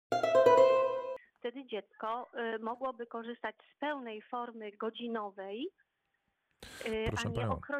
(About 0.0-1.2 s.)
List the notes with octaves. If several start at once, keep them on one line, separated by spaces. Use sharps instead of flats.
F5
E5
C5
B4
C5